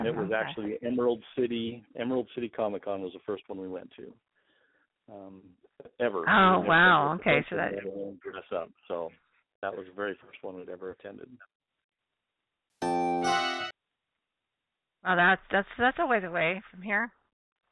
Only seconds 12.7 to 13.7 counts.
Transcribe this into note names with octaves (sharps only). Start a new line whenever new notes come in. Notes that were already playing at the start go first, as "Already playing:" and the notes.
F2 G5 A5
C4 F4 G4 D#5 E5 F#5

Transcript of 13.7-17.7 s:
Oh, that's that's that's a ways away from here.